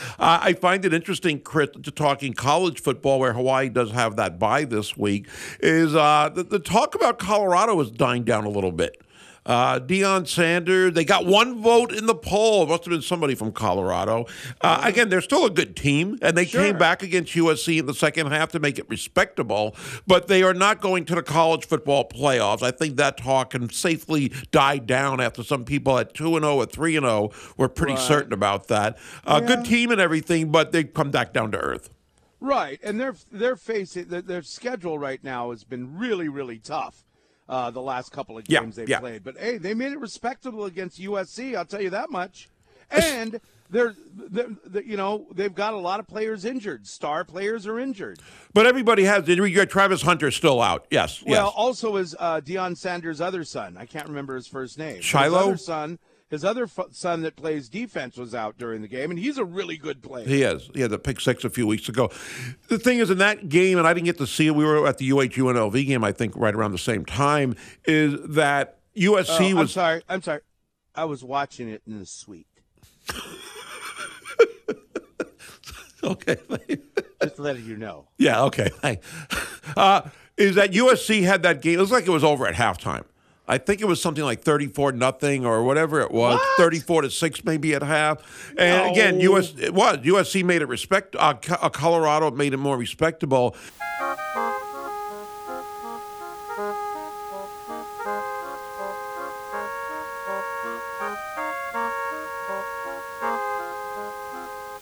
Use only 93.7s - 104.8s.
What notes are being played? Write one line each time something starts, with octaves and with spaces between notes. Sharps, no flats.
F5 G#5
C#4 F4 D#5 G5
D#5 G5
A#3 G#4 C5
G#4
C#4 F4
G#4
G#3
C4 F4
A#3
F4
A#4
G#3 G#4
D#4
G3
A#3 D#4
A#4
G#3 G#4 C5
C#4 F4
G3
C#4 F4
G#3 A#4 C#5
D#4
G3
A#3 F4
G#3 D#5 G5
D#4 C#5 F5
A#3 A#4 C#5
D#4
G3
C#4 F4
A#3 G#4 C5
F4
G#3
C4 F4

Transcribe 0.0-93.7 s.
Uh, I find it interesting, Chris, to talking college football, where Hawaii does have that bye this week, is uh, the, the talk about Colorado is dying down a little bit. Uh, Deion Sanders, they got one vote in the poll. It must have been somebody from Colorado. Uh, again, they're still a good team, and they came back against USC in the second half to make it respectable, but they are not going to the college football playoffs. I think that talk can safely die down after some people at 2 and 0 or 3 and 0 were pretty certain about that. Uh, Good team and everything, but they come back down to earth. Right, and their their facing their, their schedule right now has been really really tough. Uh, the last couple of Yeah, games they've yeah. played, but hey, they made it respectable against USC. I'll tell you that much. And they're, they're, they you know they've got a lot of players injured. Star players are injured. But everybody has. You got Travis Hunter still out. Yes, Well, yes. also is uh, Deion Sanders' other son. I can't remember his first name. Shilo? other son. His other f- son that plays defense was out during the game, and he's a really good player. He is. He had the pick six a few weeks ago. The thing is, in that game, and I didn't get to see it. We were at the UH UNLV game, I think, right around the same time. Is that USC Oh, I'm was sorry. I'm sorry. I was watching it in the suite. okay? Just letting you know. yeah, okay. Uh, is that USC had that game? It was like it was over at halftime. I think it was something like thirty-four nothing or whatever it was, What? thirty-four to six maybe at half. And again, No. US it was USC made it respect. Uh, uh, Colorado made it more respectable.